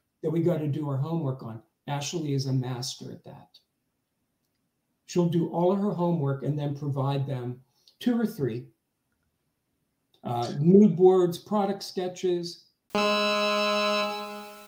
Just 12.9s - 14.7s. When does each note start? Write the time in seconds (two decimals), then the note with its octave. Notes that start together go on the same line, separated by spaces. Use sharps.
12.95 G#3 E6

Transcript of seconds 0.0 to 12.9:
That we got to do our homework on. Ashley is a master at that. She'll do all of her homework and then provide them two or three uh, mood boards, product sketches,